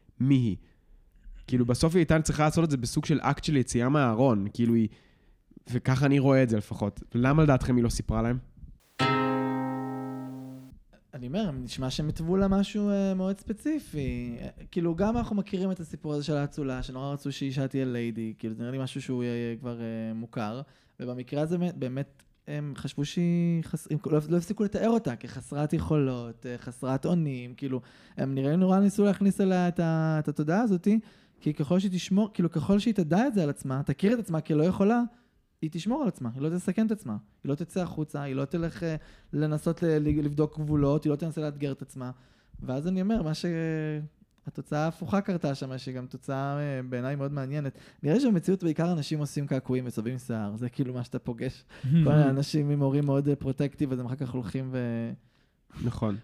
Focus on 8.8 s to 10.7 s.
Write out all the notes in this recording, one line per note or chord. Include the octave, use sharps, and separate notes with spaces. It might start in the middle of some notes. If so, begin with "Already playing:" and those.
C3 C4 D#4 G#4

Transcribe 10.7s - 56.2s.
אני אומר, נשמע שהם התוו לה משהו אה, מאוד ספציפי. אה, כאילו, גם אנחנו מכירים את הסיפור הזה של האצולה, שנורא רצו שאישה תהיה ליידי, כאילו, זה נראה לי משהו שהוא יהיה כבר אה, מוכר, ובמקרה הזה באמת- הם חשבו שהיא, חס... לא, לא הפסיקו לתאר אותה כחסרת יכולות, חסרת אונים, כאילו, הם נראה לי נורא ניסו להכניס אליה. את התודעה הזאתי, כי ככל שהיא תשמור, כאילו, ככל שהיא תדע את זה על עצמה, תכיר את עצמה כלא יכולה, היא תשמור על עצמה, היא לא תסכן את עצמה, היא לא תצא החוצה, היא לא תלך אה, לנסות לבדוק גבולות, היא לא תנסה לאתגר את עצמה. ואז אני אומר, מה ש... התוצאה ההפוכה קרתה שם, שהיא גם תוצאה אה, בעיניי מאוד מעניינת. נראה שבמציאות בעיקר אנשים עושים קעקועים וסובבים שיער, זה כאילו מה שאתה פוגש. כל האנשים עם הורים מאוד פרוטקטיב, אז הם אחר כך הולכים נכון.